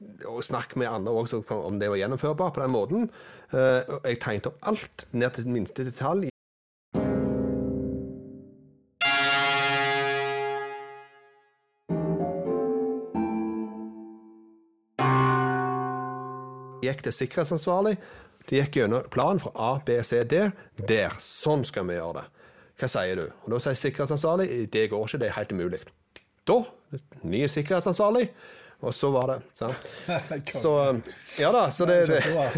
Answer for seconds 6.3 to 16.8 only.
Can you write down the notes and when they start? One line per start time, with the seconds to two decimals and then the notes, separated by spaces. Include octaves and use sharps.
6.94 D2 G2 C3 G#3
9.02 G#4 F5
11.89 D2 E3 D4 D#4 G4 A#4
12.20 C#5 E5 F5
12.45 B3 C4 F4 A4
13.14 A3 E4 A#4 E5 G5 A5
14.99 C3 F#4